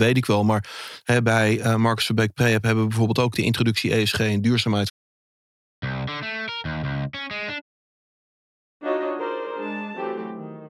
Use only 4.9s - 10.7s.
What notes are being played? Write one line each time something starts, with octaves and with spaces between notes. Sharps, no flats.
C2
D3
A3
A#4
D#2
C#2
C#4
G#3
D4
D4 D#4 F4 F#4 C#5 D#5
G#4 A#4 C5 D5
G#3 D4 A5
E3 F#3 A3 C4 G4
D#3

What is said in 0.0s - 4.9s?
weet ik wel. Maar hè, bij uh, Marcus Verbeek Prehab hebben we bijvoorbeeld ook de introductie ESG en duurzaamheid